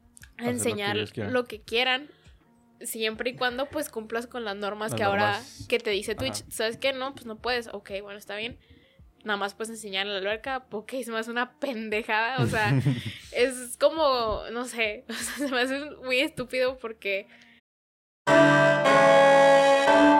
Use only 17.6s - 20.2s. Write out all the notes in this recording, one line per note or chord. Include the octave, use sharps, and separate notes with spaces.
D3 G3 A3 E4
E2 G#3 A3 C#4
G3 A3 D4